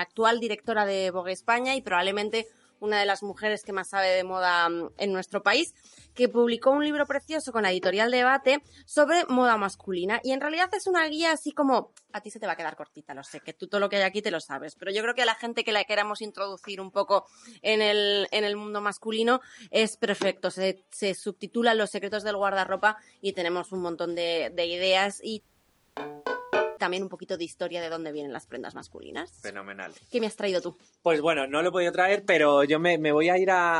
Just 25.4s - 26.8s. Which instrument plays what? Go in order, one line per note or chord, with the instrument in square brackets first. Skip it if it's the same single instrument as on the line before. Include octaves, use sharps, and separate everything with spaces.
[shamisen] D3
B4
[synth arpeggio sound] F#4 D#5 [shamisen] A4 D5